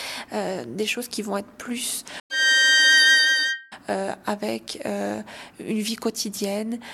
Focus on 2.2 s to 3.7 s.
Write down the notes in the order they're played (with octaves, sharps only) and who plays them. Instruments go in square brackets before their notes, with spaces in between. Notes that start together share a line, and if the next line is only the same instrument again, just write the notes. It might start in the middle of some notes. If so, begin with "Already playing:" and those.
[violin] G6 A#6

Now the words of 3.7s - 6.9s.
euh, avec euh, une vie quotidienne,